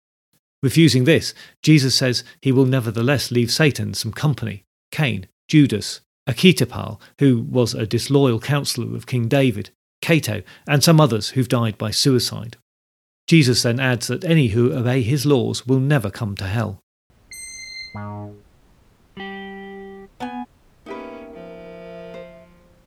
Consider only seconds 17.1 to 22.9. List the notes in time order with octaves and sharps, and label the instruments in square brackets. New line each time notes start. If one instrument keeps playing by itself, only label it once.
[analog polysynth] C7
G#2
[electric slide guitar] G3 G4
[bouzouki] B3 G#5
[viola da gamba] A#3 B3 C#4 [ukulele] D#4 G4 B4 [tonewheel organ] A#4 [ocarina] E5
[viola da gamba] F3 [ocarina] E5
[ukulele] C5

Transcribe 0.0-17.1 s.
Refusing this, Jesus says he will nevertheless leave Satan some company Cain, Judas, Achitophel, who was a disloyal counselor of King David, Cato, and some others who've died by suicide. Jesus then adds that any who obey his laws will never come to hell.